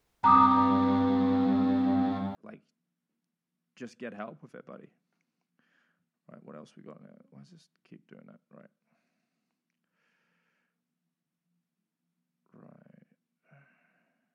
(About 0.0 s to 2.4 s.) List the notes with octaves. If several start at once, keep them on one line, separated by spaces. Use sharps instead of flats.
G2 C4 A#5 D6 D#6